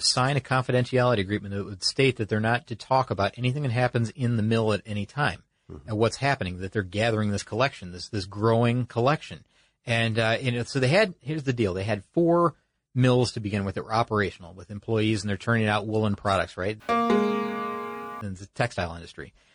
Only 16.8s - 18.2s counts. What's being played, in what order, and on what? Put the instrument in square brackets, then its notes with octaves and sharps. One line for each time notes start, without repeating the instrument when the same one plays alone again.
[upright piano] A#3
G#3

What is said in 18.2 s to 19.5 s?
And the textile industry.